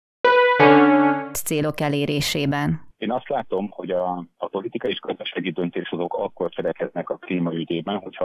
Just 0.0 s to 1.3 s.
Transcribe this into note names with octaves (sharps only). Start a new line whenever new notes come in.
B4
D3 C#4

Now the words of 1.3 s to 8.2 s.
célok elérésében. Én azt látom, hogy a, a politikai és gazdasági döntéshozók akkor cselekednek a klímaügyében, hogyha